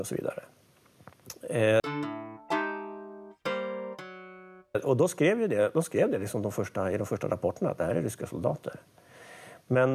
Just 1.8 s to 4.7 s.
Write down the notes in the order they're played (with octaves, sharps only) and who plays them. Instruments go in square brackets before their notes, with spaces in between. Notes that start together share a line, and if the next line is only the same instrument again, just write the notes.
[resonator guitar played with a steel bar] D3 D4 A4
A2
G#3 D#4 G4 E5 A5
G3 A#3 C5
F#3